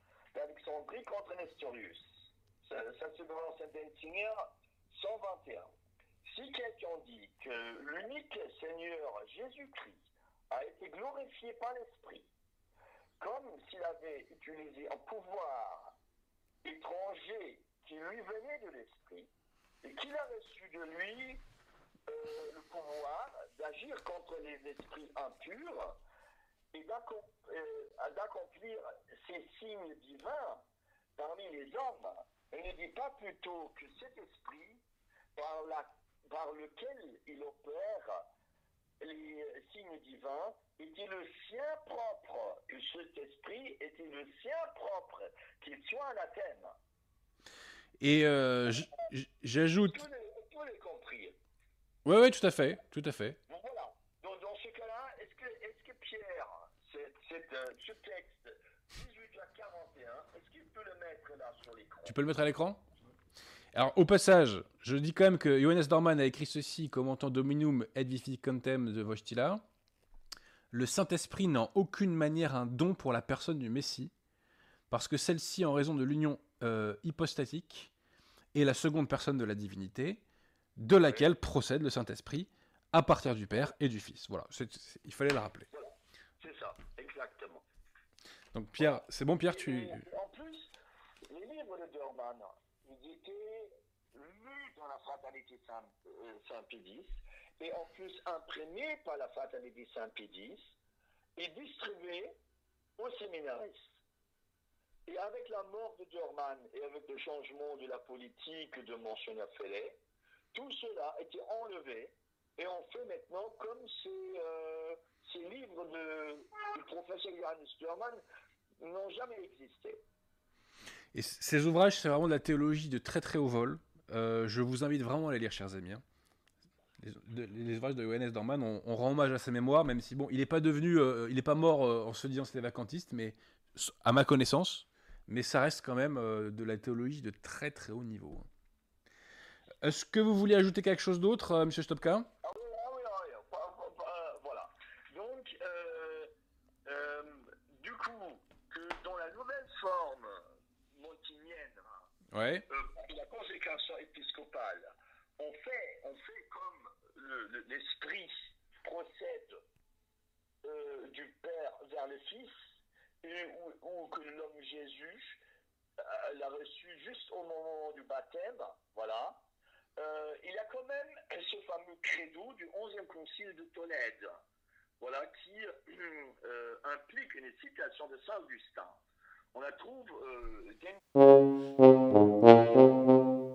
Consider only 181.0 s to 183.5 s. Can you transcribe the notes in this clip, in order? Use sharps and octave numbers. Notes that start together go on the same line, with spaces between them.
C#3
C3
G#2
A#2
C3
C3